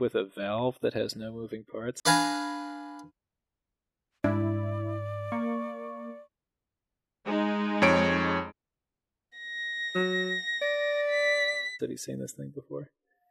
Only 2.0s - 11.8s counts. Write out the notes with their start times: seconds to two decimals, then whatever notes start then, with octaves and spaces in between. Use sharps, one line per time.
2.06 D4 B4 F5 G#5 A#5
4.24 G#2 D4 E4 D5
5.32 A#3 C#6
7.25 G#3 D#4
7.82 F2 C#5 D7
9.38 A#6
9.95 F#3
10.61 D5
11.08 B6